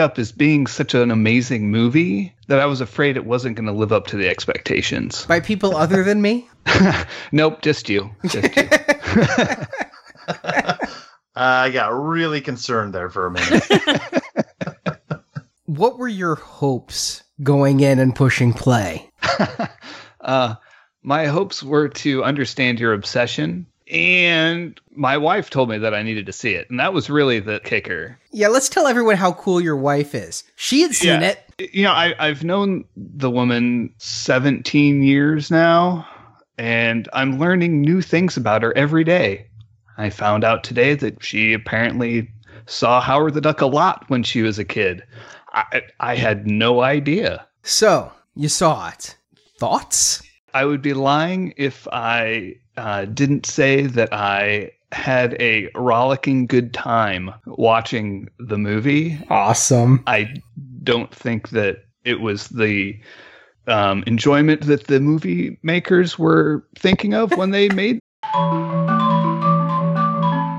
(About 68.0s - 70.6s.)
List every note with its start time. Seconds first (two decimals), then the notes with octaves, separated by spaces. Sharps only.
68.23 A5
68.34 E3 B5
68.52 E4
68.70 E3
68.88 A3 D6
69.00 C6
69.06 E3 B5
69.21 C6
69.24 E4
69.42 E3 D6
69.60 C4
69.69 C6
69.78 E3
69.96 A3 D6
70.14 E3
70.23 B5
70.32 C4